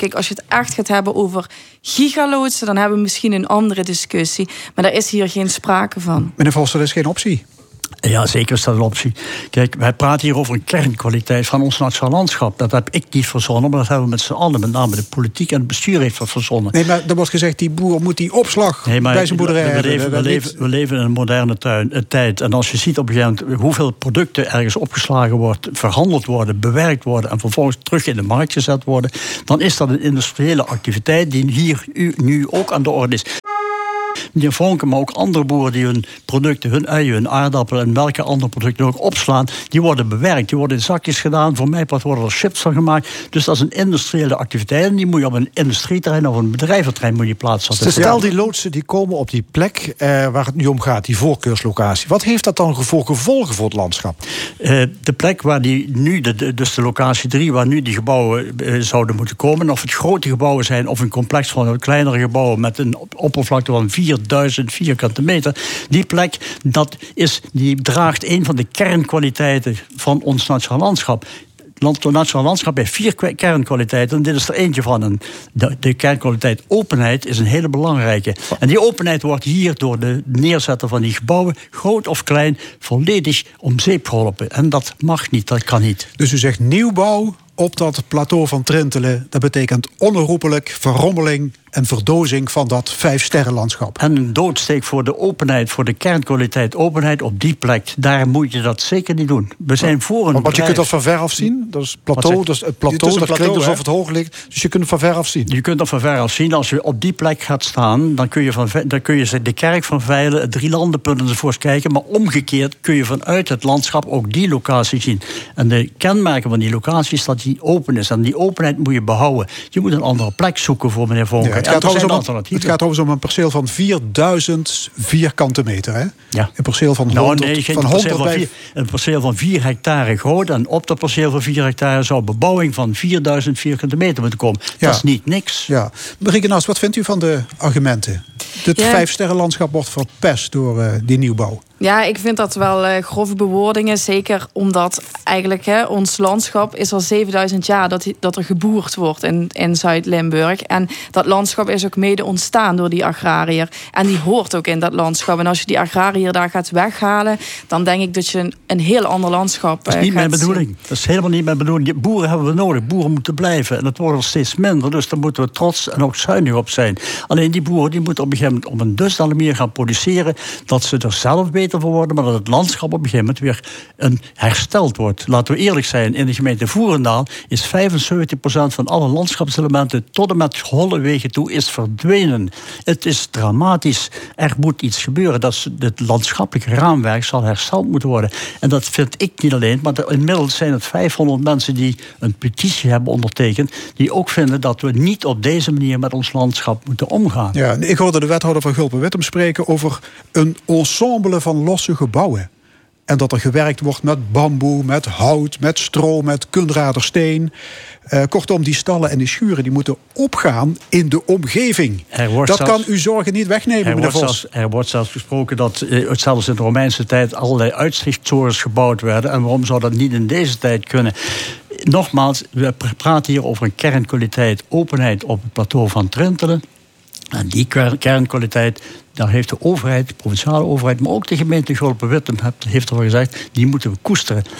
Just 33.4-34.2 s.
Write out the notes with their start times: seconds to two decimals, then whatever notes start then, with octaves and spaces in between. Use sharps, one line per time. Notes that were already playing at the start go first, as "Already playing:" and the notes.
33.46 G#4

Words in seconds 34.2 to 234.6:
Meneer Vonken, maar ook andere boeren die hun producten, hun uien, hun aardappelen en welke andere producten ook opslaan, die worden bewerkt. Die worden in zakjes gedaan. Voor mij worden er chips van gemaakt. Dus dat is een industriële activiteit. En die moet je op een industrieterrein of een bedrijventerrein moet je plaatsen. Stel die loodsen die komen op die plek eh, waar het nu om gaat, die voorkeurslocatie. Wat heeft dat dan voor gevolgen voor het landschap? Uh, de plek waar die nu, de, dus de locatie 3, waar nu die gebouwen uh, zouden moeten komen. Of het grote gebouwen zijn of een complex van kleinere gebouwen met een oppervlakte van 4000 vierkante meter. Die plek, dat is, die draagt een van de kernkwaliteiten van ons nationaal landschap. Het nationaal landschap heeft vier kernkwaliteiten. En dit is er eentje van. De, kernkwaliteit openheid is een hele belangrijke. En die openheid wordt hier door de neerzetten van die gebouwen, groot of klein, volledig om zeep geholpen. En dat mag niet, dat kan niet. Dus u zegt nieuwbouw op dat plateau van Trentelen, dat betekent onherroepelijk verrommeling en verdozing van dat vijfsterrenlandschap. En een doodsteek voor de openheid, voor de kernkwaliteit openheid op die plek. Daar moet je dat zeker niet doen. We zijn voor een. Want je kunt dat van ver af zien. Dat is plateau, dus het plateau, dat klinkt alsof het hoog ligt. Dus je kunt het van ver af zien. Je kunt dat van ver af zien. Als je op die plek gaat staan, dan kun je, van, dan kun je de kerk van Veilen, het drie landenpunt enzovoorts kijken. Maar omgekeerd kun je vanuit het landschap ook die locatie zien. En de kenmerken van die locatie is dat die open is. En die openheid moet je behouden. Je moet een andere plek zoeken voor meneer Vonker het, gaat om, het gaat overigens om een perceel van 4000 vierkante meter. Hè? Ja. Een perceel van 100, nou, nee, van 100 perceel van vier, Een perceel van 4 hectare groot. En op dat perceel van 4 hectare zou bebouwing van 4000 vierkante meter moeten komen. Ja. Dat is niet niks. Ja. Marieke Nas, wat vindt u van de argumenten? Het ja. vijfsterrenlandschap wordt verpest door uh, die nieuwbouw. Ja, ik vind dat wel uh, grove bewoordingen. Zeker omdat eigenlijk hè, ons landschap is al 7000 jaar dat, dat er geboerd wordt in, in Zuid-Limburg. En dat landschap is ook mede ontstaan door die agrariër. En die hoort ook in dat landschap. En als je die agrariër daar gaat weghalen, dan denk ik dat je een, een heel ander landschap Dat is niet uh, mijn bedoeling. Dat is helemaal niet mijn bedoeling. Boeren hebben we nodig. Boeren moeten blijven. En dat wordt er steeds minder. Dus daar moeten we trots en ook zuinig op zijn. Alleen die boeren die moeten op een gegeven moment op een dusdanige manier gaan produceren dat ze er zelf bij voor worden, maar dat het landschap op een gegeven moment weer een hersteld wordt. Laten we eerlijk zijn, in de gemeente Voerendaal is 75% van alle landschapselementen tot en met holle wegen toe is verdwenen. Het is dramatisch. Er moet iets gebeuren. Dat het landschappelijk raamwerk zal hersteld moeten worden. En dat vind ik niet alleen, maar inmiddels zijn het 500 mensen die een petitie hebben ondertekend, die ook vinden dat we niet op deze manier met ons landschap moeten omgaan. Ja, ik hoorde de wethouder van Gulpen-Wittem spreken over een ensemble van losse gebouwen. En dat er gewerkt wordt met bamboe, met hout, met stro, met kundradersteen. Uh, kortom, die stallen en die schuren die moeten opgaan in de omgeving. dat kan uw zorgen niet wegnemen, er wordt, zelfs, er wordt zelfs gesproken dat uh, zelfs in de Romeinse tijd allerlei uitzichtstorens gebouwd werden. En waarom zou dat niet in deze tijd kunnen? Nogmaals, we praten hier over een kernkwaliteit, openheid op het plateau van Trentelen. En die kernkwaliteit, daar heeft de overheid, de provinciale overheid, maar ook de gemeente Gulpen-Wittem heeft ervoor gezegd, die moeten we koesteren.